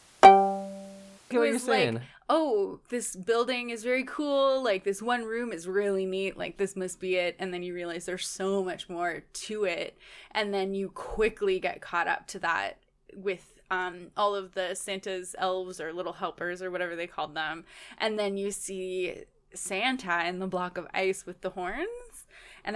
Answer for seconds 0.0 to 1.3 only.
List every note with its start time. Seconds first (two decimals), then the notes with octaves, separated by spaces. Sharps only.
0.23 G3 G5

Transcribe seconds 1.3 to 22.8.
get what you're was saying. like, oh, this building is very cool. Like this one room is really neat. Like this must be it. And then you realize there's so much more to it. And then you quickly get caught up to that with um, all of the Santa's elves or little helpers or whatever they called them. And then you see Santa in the block of ice with the horns. And